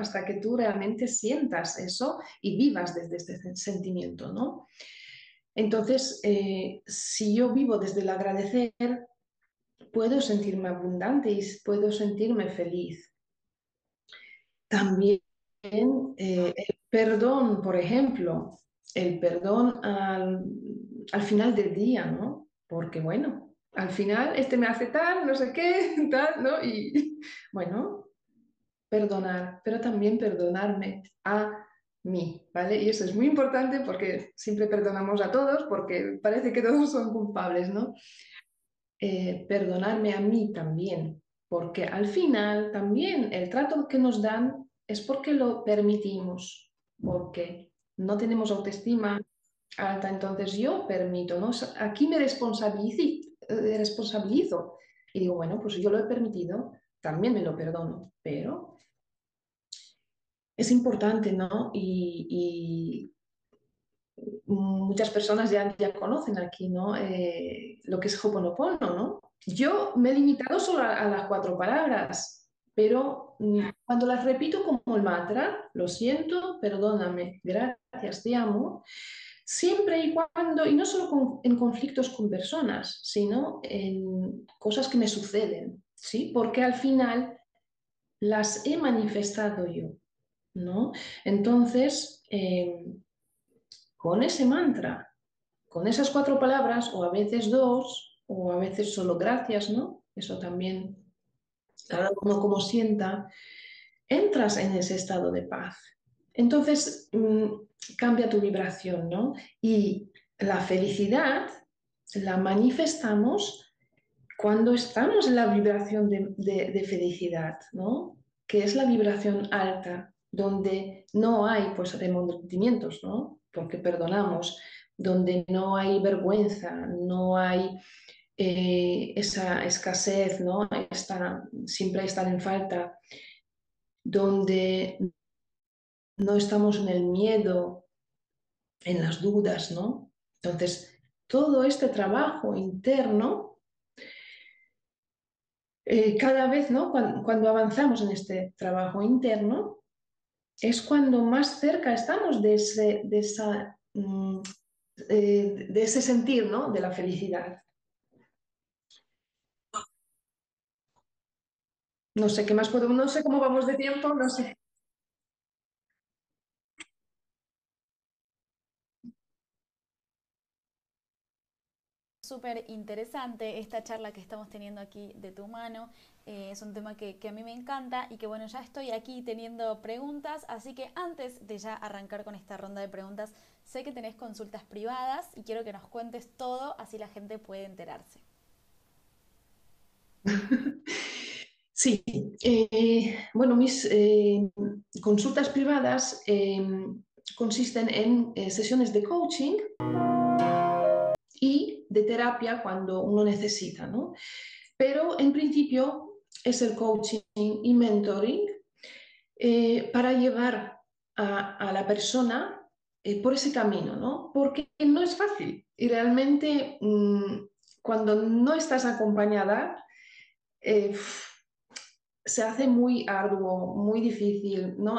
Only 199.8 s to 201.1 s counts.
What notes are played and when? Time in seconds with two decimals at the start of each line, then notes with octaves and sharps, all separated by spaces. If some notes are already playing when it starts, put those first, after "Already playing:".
Already playing: B2 D#3
199.95 F4
200.39 C#3 F3 F4
200.83 D#5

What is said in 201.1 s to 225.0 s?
y de terapia cuando uno necesita, ¿no? Pero en principio es el coaching y mentoring para llevar a, la persona por ese camino, ¿no? Porque no es fácil y realmente mm, cuando no estás acompañada, se hace muy arduo, muy difícil, ¿no?